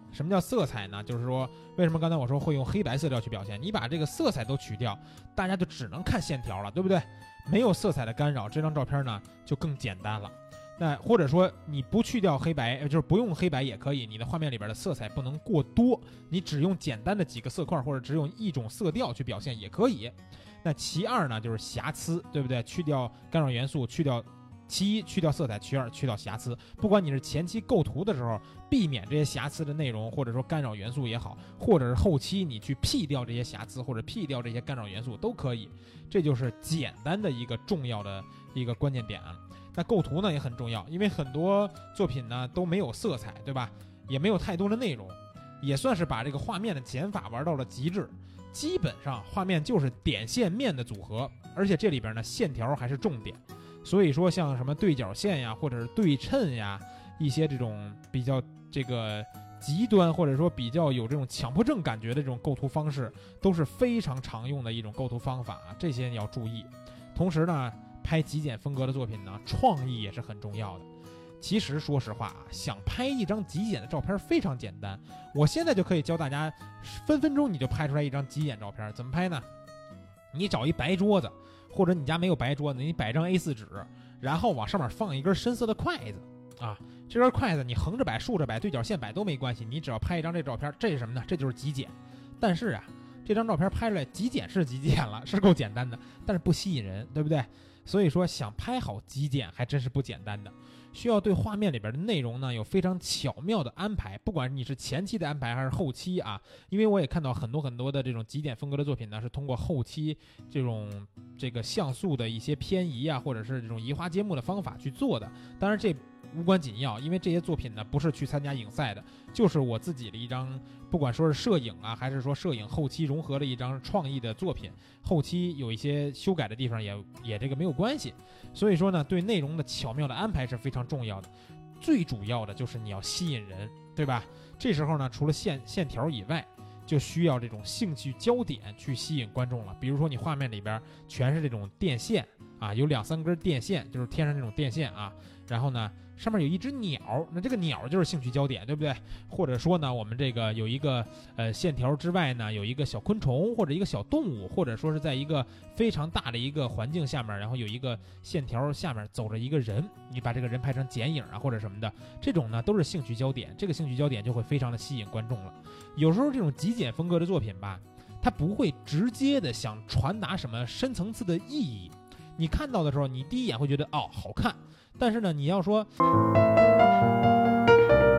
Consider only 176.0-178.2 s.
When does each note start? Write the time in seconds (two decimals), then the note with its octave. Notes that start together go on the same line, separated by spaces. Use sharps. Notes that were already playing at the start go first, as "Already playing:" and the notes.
Already playing: E3 C4 C6
176.13 A2
176.35 A2 E5
176.57 A#3 E5
176.79 G3 F5
177.01 A#2
177.23 A#2 F5
177.45 A#3 F5
177.67 A#2 A#4
177.79 A#4
177.89 C2 D5
178.01 A#4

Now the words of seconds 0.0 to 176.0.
什么叫色彩呢？就是说，为什么刚才我说会用黑白色调去表现？你把这个色彩都取掉，大家就只能看线条了，对不对？没有色彩的干扰，这张照片呢就更简单了。那或者说你不去掉黑白，就是不用黑白也可以。你的画面里边的色彩不能过多，你只用简单的几个色块，或者只用一种色调去表现也可以。那其二呢，就是瑕疵，对不对？去掉干扰元素，去掉其一，去掉色彩；其二，去掉瑕疵。不管你是前期构图的时候 避免这些瑕疵的内容，或者说干扰元素也好，或者是后期你去 P 掉这些瑕疵或者 P 掉这些干扰元素都可以。这就是简单的一个重要的一个关键点啊。那构图呢也很重要，因为很多作品呢都没有色彩，对吧？也没有太多的内容，也算是把这个画面的减法玩到了极致。基本上画面就是点线面的组合，而且这里边呢线条还是重点。所以说像什么对角线呀，或者是对称呀，一些这种比较这个极端或者说比较有这种强迫症感觉的这种构图方式，都是非常常用的一种构图方法，这些你要注意。同时呢。拍极简风格的作品呢，创意也是很重要的。其实说实话啊，想拍一张极简的照片非常简单。我现在就可以教大家，分分钟你就拍出来一张极简照片。怎么拍呢？你找一白桌子，或者你家没有白桌子，你摆张 A4 纸，然后往上面放一根深色的筷子啊。这根筷子你横着摆、竖着摆、对角线摆都没关系。你只要拍一张这照片，这是什么呢？这就是极简。但是啊，这张照片拍出来极简是极简了，是够简单的，但是不吸引人，对不对？所以说，想拍好极简还真是不简单的，需要对画面里边的内容呢有非常巧妙的安排。不管你是前期的安排还是后期啊，因为我也看到很多很多的这种极简风格的作品呢，是通过后期这种这个像素的一些偏移啊，或者是这种移花接木的方法去做的。当然这。无关紧要，因为这些作品呢不是去参加影赛的，就是我自己的一张，不管说是摄影啊，还是说摄影后期融合的一张创意的作品，后期有一些修改的地方也也这个没有关系，所以说呢，对内容的巧妙的安排是非常重要的，最主要的就是你要吸引人，对吧？这时候呢，除了线线条以外，就需要这种兴趣焦点去吸引观众了，比如说你画面里边全是这种电线啊，有两三根电线，就是天上这种电线啊，然后呢。上面有一只鸟，那这个鸟就是兴趣焦点，对不对？或者说呢，我们这个有一个呃线条之外呢，有一个小昆虫或者一个小动物，或者说是在一个非常大的一个环境下面，然后有一个线条下面走着一个人，你把这个人拍成剪影啊或者什么的，这种呢都是兴趣焦点，这个兴趣焦点就会非常的吸引观众了。有时候这种极简风格的作品吧，它不会直接的想传达什么深层次的意义，你看到的时候，你第一眼会觉得哦好看。但是呢，你要说